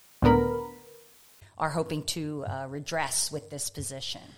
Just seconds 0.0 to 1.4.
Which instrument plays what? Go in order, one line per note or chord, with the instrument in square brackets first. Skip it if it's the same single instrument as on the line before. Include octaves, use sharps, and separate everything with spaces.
[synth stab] C#2 A2 D3 B3 A#4 B5